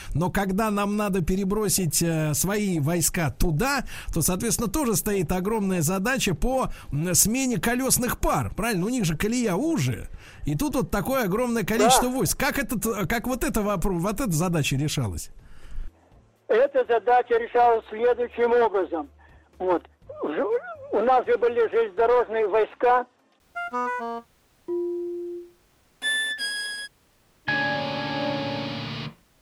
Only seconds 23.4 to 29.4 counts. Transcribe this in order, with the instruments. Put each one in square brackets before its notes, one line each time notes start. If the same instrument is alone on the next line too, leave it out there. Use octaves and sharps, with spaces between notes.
[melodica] F5
B3
B4
A#3
[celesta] F4
[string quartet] A6
G#6
[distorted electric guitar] D2 A#2 [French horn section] D3 C#4 D4 [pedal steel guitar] G#5